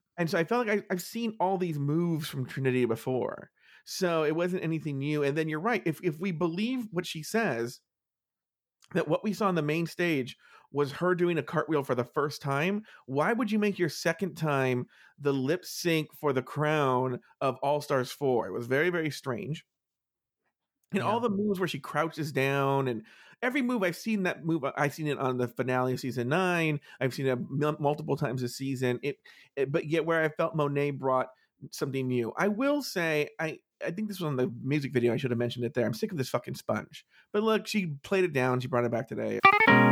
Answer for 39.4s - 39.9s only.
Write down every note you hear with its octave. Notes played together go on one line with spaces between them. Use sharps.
G4
G#4
A4
B2 G#3 C#4 A#4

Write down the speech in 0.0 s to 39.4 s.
And so I felt like I, I've seen all these moves from Trinity before. So it wasn't anything new. And then you're right. If if we believe what she says, that what we saw on the main stage was her doing a cartwheel for the first time. Why would you make your second time the lip sync for the crown of All Stars 4? It was very, very strange. And all the moves where she crouches down and every move I've seen that move I've seen it on the finale of season 9 I've seen it m- multiple times this season it, it but yet where I felt Monet brought something new I will say I I think this was on the music video. I should have mentioned it there. I'm sick of this fucking sponge. But look, she played it down. She brought it back today.